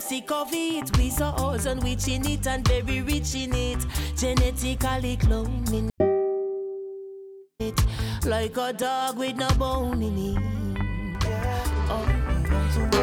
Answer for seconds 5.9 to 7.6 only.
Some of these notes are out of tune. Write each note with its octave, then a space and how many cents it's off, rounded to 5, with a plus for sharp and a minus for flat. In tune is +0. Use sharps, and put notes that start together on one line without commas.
G4 -15 D#5 +0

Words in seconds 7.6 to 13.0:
it Like a dog with no bone in it Oh